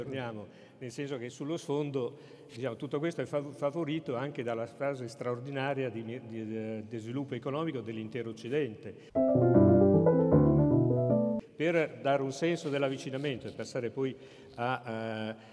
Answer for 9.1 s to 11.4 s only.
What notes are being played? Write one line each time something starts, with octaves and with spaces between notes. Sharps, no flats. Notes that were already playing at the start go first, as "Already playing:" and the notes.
C4 E5
D5
B2
F4
G2 E4
F4
G2
G4
E3 A4
B4
C4
A4
D2 B4
E4
D3
D4
B2 E4
B3
E5
A3 D5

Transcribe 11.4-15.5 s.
per dare un senso dell'avvicinamento e passare poi a, a,